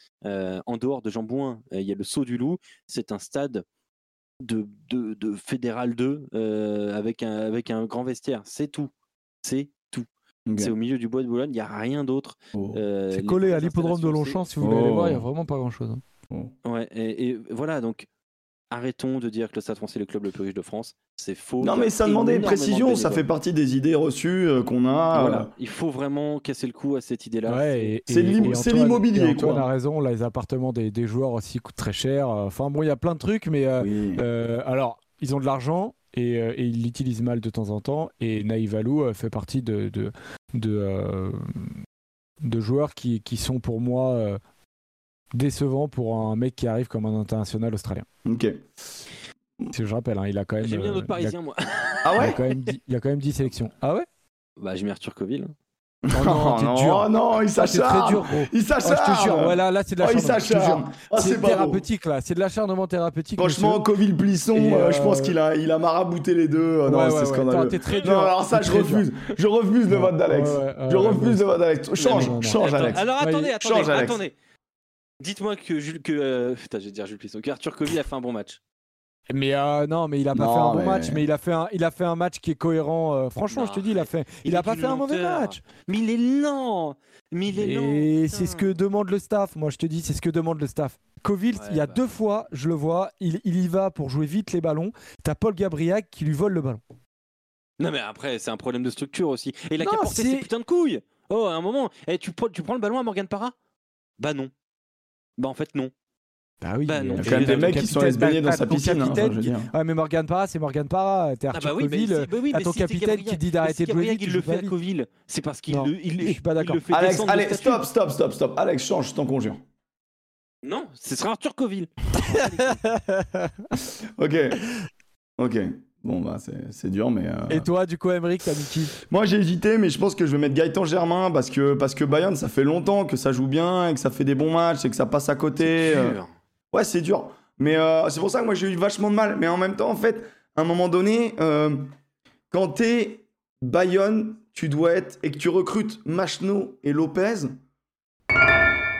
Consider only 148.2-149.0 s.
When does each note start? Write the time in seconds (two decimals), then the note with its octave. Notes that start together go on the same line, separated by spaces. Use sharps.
148.30 C#7
148.36 F6
148.42 D7
148.48 A6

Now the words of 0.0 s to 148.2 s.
Euh, en dehors de Jean Bouin, euh, il y a le Saut du Loup. C'est un stade de, de, de fédéral 2 euh, avec, un, avec un grand vestiaire. C'est tout. C'est tout. C'est au milieu du bois de Boulogne. Il n'y a rien d'autre. Oh. Euh, C'est collé à l'hippodrome de Longchamp, si vous voulez aller Oh. voir, il n'y a vraiment pas grand-chose. hein. Oh. Ouais, et, et voilà, donc arrêtons de dire que le Stade français est le club le plus riche de France. C'est faux. Non, mais ça demandait énormément de précision, ça fait partie des idées reçues euh, qu'on a. Voilà, euh, il faut vraiment casser le cou à cette idée-là. Ouais, c'est l'immobilier, quoi. a raison, là, les appartements des, des joueurs aussi coûtent très cher. Enfin bon, il y a plein de trucs, mais euh, oui. euh, alors, ils ont de l'argent et, euh, et ils l'utilisent mal de temps en temps. Et Naïf Alou euh, fait partie de, de, de, euh, de joueurs qui, qui sont pour moi euh, décevants pour un mec qui arrive comme un international australien. Ok. Si je rappelle, hein, il a quand même. J'aime bien euh, notre il a- parisien, moi. Ah il, a ouais quand même 10, il a quand même 10 sélections. Ah ouais? Bah, j'ai mis Arthur Coville. Oh non, t'es non, dur. oh non, il très s'acharne dur, gros. Il Oh, je s'acharne te jure, ouais, là, là c'est de Oh, l'acharnement. je s'acharne Oh, C'est thérapeutique là, c'est de l'acharnement thérapeutique. Franchement. Coville Plisson, Et, euh, je euh, pense qu'il a, il a marabouté les deux. Euh, non, Ouais, ouais, c'est ouais. scandaleux. Très dur. Non, alors ça, je refuse. Je refuse le Ouais, vote d'Alex. ouais, ouais, Je ouais, refuse ouais. le vote d'Alex. Change, non, non. change, Alex. Alors Ouais, attendez, attendez. Dites-moi que Jules, que euh, putain, je vais dire Jules Plisson, que Arthur Coville a fait un bon match. Mais euh, non, mais il a pas Non, fait un bon mais- match, mais il a fait un, il a fait un match qui est cohérent. euh, franchement, Non, je te dis, il a fait, il, a pas fait un mauvais match. Mais il est lent. Mais il est lent. Et c'est ce que demande le staff. Moi, je te dis, c'est ce que demande le staff. Coville, Ouais, il y a bah. deux fois, je le vois, il, il y va pour jouer vite les ballons. T'as Paul Gabriac qui lui vole le ballon. Non mais après, c'est un problème de structure aussi. Et il a qu'à porter c'est- ses putains de couilles. Oh, à un moment, eh, tu, prends- tu prends le ballon à Morgan Parra? Bah non. Bah en fait non. Bah oui. Bah non. Il y a quand même des mecs qui sont allés se baigner dans sa piscine. hein, capitaine enfin, je veux qui- dire. Ouais, mais Morgan Parra, c'est Morgan Parra. T'es Ah Arthur bah oui, mais Coville. si- bah oui, t'as mais ton si capitaine qui dit mais d'arrêter de jouer il le fait à. Coville. C'est parce qu'il le, il, je suis pas il d'accord. le fait Alex, allez, stop, stop, stop, stop. Alex, change, je t'en conjure. Non, ce sera Arthur Coville. Ok. Ok. Bon, bah, c'est dur, mais. euh, Et toi, du coup, Emeric, t'as mis qui? Moi, j'ai hésité, mais je pense que je vais mettre Gaëtan Germain parce que, parce que Bayern, ça fait longtemps que ça joue bien et que ça fait des bons matchs et que ça passe à côté. C'est euh, dur. Ouais, c'est dur. Mais euh, c'est pour ça que moi j'ai eu vachement de mal. Mais en même temps, en fait, à un moment donné, euh, quand t'es Bayonne, tu dois être et que tu recrutes Machno et Lopez,